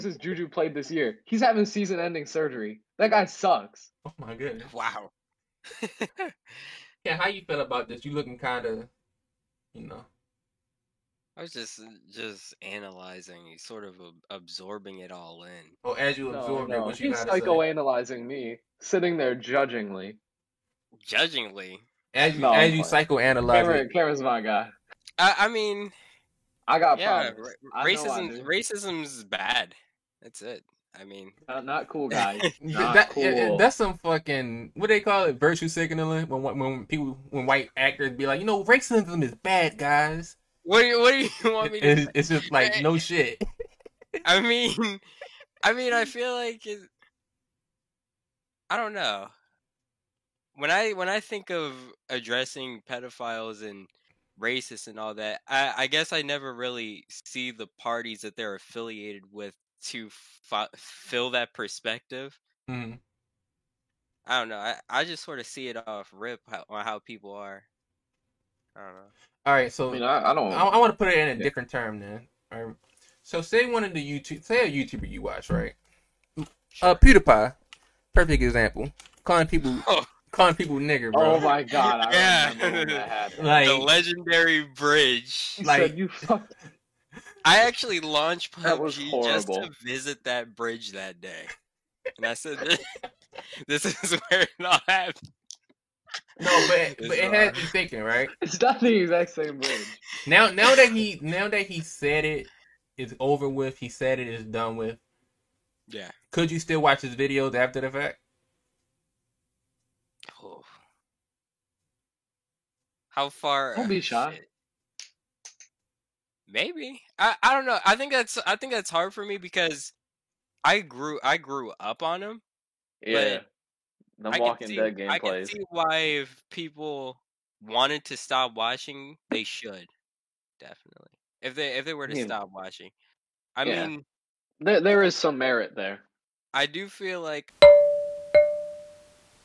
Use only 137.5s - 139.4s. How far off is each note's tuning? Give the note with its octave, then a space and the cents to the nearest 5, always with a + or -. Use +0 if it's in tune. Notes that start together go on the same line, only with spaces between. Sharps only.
D5 -15
D5 +15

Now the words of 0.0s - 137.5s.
has Juju played this year? He's having season-ending surgery. That guy sucks. Oh my goodness. Wow. Yeah, how you feel about this? You looking kind of, you know. I was just uh, just analyzing, eh, sort of ab- absorbing it all in. Oh, as you No, absorb it, what you he's gotta say? psychoanalyzing me, sitting there judgingly. Judgingly, As you No, as you psychoanalyze Cameron, it. Cameron's my guy. I, I mean, I got yeah, problems. ra- I I racism do. racism's bad. That's it. I mean, Not, not cool, guys. Not that, cool. yeah, yeah, that's some fucking what do they call it virtue signaling when when when people when white actors be like you know racism is bad guys what do you, what do you want me to? it's, it's just like no shit I mean, I mean, I feel like it, I don't know. When I when I think of addressing pedophiles and racists and all that, I, I guess I never really see the parties that they're affiliated with to fi- fill that perspective. Mhm. I don't know. I, I just sort of see it off rip how, on how people are. I don't know. All right so I mean, I, I don't. I, I want to put it in a Yeah. different term then all right so say one of the YouTube say a YouTuber you watch right uh PewDiePie perfect example calling people Oh. calling people nigger bro oh my god! I Yeah. that. Like- the legendary bridge. Like- said, "You fuck." I actually launched That PUBG just to visit that bridge that day, and I said, "This is where it all happened." No but but it had you thinking right It's not the exact same bridge. now now that he now that he said it it's over with he said it is done with Yeah. could you still watch his videos after the fact Oh. How far? Don't be shy. Maybe. I, I don't know. I think that's I think that's hard for me because I grew I grew up on him. Yeah. The I Walking can see, Dead I can see why if people wanted to stop watching, they should. Definitely. If they if they were to Yeah. stop watching. I Yeah. mean, There, there is some merit there. I do feel like